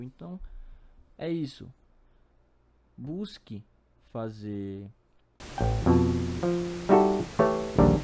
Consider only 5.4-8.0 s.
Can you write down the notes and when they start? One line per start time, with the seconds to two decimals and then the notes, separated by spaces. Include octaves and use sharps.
5.58 A1 G5
5.86 F2 B2
6.43 F3
6.89 G3 D#4 E4 F#4 G4 A4
7.39 E3 A3 G4 C#5
7.79 A#1 D#2 D3 G3 A#4